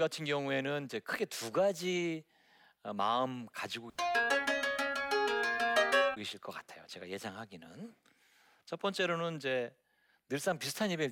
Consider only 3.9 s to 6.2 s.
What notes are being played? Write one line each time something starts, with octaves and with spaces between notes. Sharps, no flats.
F4
A#3
C#4 C#5
C#4 D#5
C#4
C#4
C#4
G#4
A#3
F4
A#3
G4 D#5
C4 C#5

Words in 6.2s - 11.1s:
계실 것 같아요. 제가 예상하기는 첫 번째로는 이제 늘상 비슷한 예배를